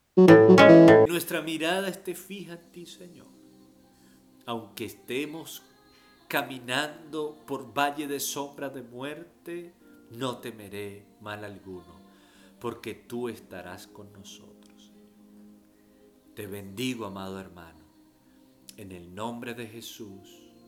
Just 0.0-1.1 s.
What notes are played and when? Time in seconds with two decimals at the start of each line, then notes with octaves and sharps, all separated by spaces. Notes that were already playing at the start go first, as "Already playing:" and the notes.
0.17 F#3
0.28 A2 E3
0.48 F#3
0.58 G#3 C#4
0.68 E3
0.88 A2